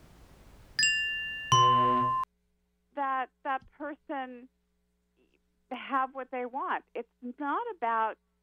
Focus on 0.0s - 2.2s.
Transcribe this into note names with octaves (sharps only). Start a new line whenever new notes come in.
A6 F7
B2 C6